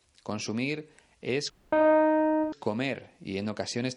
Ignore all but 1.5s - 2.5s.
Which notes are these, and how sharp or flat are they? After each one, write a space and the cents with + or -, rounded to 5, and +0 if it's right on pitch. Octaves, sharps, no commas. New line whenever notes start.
D#4 -5